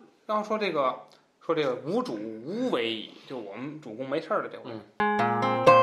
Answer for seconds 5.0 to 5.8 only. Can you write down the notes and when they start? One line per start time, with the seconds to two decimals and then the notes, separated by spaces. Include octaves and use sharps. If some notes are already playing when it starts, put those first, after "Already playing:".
Already playing: G#3
5.19 A#2
5.42 C4
5.66 A#2 C5